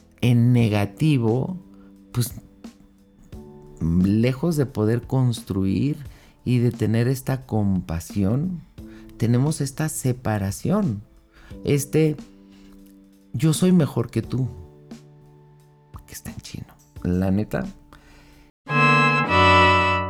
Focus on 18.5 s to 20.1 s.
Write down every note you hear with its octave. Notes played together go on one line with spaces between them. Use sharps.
D3 A#3 B3 G#5 C6 E6
F#2 D4 F#4 D#5 B5 E6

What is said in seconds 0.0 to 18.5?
en negativo, pues lejos de poder construir y de tener esta compasión, tenemos esta separación. Este, yo soy mejor que tú. Que está en chino. La neta.